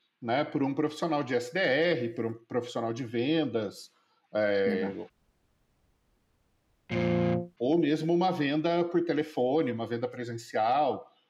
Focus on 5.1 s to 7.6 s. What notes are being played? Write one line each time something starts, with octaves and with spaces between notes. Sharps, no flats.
F2 A#2 F3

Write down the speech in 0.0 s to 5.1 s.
né, por um profissional de SDR, por um profissional de vendas, é, uhum.